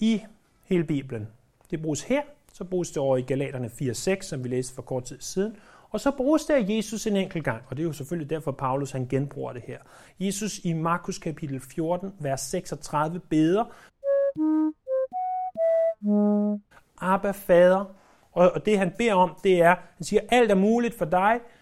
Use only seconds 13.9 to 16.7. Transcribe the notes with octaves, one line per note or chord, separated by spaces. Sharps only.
C#5
D#4
C5
F#5
E5
G#3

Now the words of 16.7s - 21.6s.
Abba, Fader, og det han beder om, det er, han siger, alt er muligt for dig,